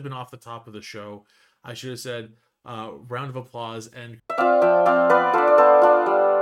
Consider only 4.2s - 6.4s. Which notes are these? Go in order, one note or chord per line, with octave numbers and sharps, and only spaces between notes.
E5
C4 F4 D5 F5
F3 E5 G5
C4 F4 D5 F5
B3 B4 D5
D4 F4 A4 C5
D5
B3 A4 C5
D4 F4
G3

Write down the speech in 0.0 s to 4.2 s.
have been off the top of the show i should have said uh round of applause and